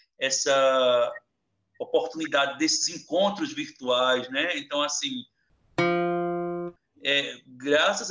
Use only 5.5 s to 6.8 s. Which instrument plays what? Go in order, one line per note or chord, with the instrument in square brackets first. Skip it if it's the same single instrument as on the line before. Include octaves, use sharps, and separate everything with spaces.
[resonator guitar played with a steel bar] F3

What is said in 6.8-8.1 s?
é, graças